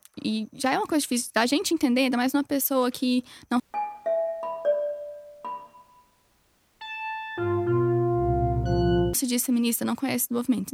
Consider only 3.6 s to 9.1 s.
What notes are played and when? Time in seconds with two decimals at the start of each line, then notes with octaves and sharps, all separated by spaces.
3.74 G#5
4.06 E5
4.43 B5
4.65 D5
5.45 B5
6.81 A5
7.38 G#2 F4
7.66 B2 F4
8.13 C2 A#2
8.65 F3 F#6